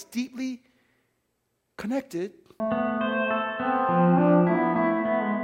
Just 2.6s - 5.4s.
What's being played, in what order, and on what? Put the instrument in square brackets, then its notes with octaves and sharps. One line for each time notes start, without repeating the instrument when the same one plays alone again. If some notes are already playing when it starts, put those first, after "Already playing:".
Already playing: [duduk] A3
[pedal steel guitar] B3
C5
A4
[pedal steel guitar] B3 [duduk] C4
[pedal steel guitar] F3
[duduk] C4
[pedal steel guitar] F3 [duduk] D4
[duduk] A3 [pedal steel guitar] E4
[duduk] B3
[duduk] A3 [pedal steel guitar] E4
[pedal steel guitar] B3
[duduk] G#3